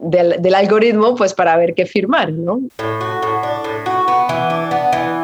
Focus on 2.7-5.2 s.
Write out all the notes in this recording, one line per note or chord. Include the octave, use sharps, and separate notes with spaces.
A2
F#4
A2
D4
A2
F#4
B3
E3
D4
B3
E3